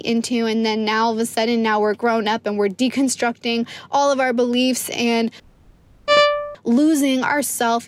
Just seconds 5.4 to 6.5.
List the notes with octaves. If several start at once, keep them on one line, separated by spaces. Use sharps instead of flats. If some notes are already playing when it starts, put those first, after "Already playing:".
D5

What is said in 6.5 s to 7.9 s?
losing ourself